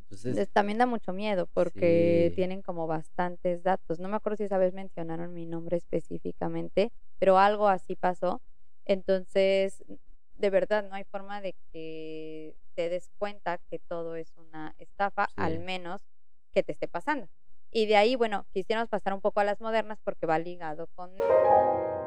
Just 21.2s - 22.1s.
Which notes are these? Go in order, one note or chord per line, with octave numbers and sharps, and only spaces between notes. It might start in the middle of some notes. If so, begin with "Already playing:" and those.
Already playing: A#4 C#5
C5 D#5
G#5
D#5 G5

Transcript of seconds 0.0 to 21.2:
Entonces, también da mucho miedo porque Sí. tienen como bastantes datos. No me acuerdo si esa vez mencionaron mi nombre específicamente, pero algo así pasó. Entonces, de verdad, no hay forma de que te des cuenta que todo es una estafa, Sí. al menos que te esté pasando. Y de ahí, bueno, quisiéramos pasar un poco a las modernas porque va ligado con